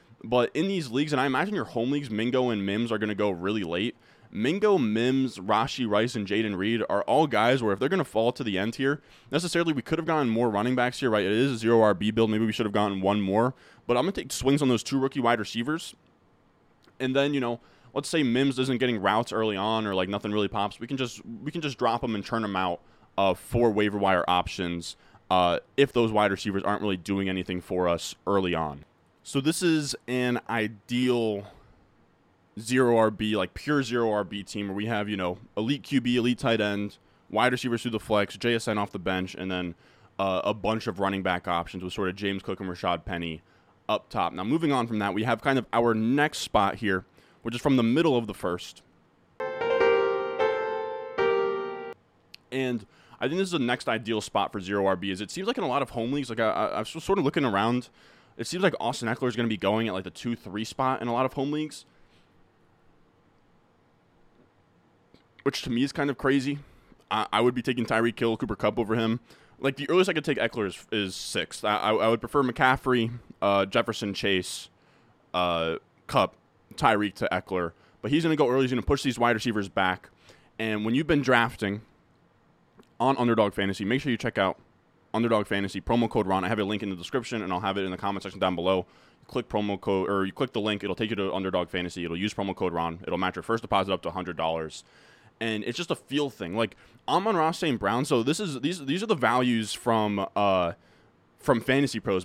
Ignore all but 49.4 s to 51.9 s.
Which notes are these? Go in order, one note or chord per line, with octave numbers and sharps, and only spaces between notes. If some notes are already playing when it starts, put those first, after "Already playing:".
Already playing: A4 C5
A#4
C5
G4 A#4
A4 C5
G4 A#4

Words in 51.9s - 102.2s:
And I think this is the next ideal spot for zero RB. Is it seems like in a lot of home leagues, like I, I, I'm sort of looking around it seems like Austin Ekeler is going to be going at like the two three spot in a lot of home leagues, which to me is kind of crazy. I, I would be taking Tyreek Hill, Cooper Kupp over him. Like the earliest I could take Ekeler is, is sixth. I, I, I would prefer McCaffrey, uh, Jefferson, Chase, uh, Kupp, Tyreek to Ekeler. But he's going to go early. He's going to push these wide receivers back. And when you've been drafting on Underdog Fantasy, make sure you check out Underdog Fantasy promo code Ron. I have a link in the description, and I'll have it in the comment section down below. click promo code, or you click the link, it'll take you to Underdog Fantasy. It'll use promo code Ron. It'll match your first deposit up to hundred dollars, and it's just a feel thing. Like Amon-Ra St. Brown. So this is these these are the values from uh from Fantasy Pros.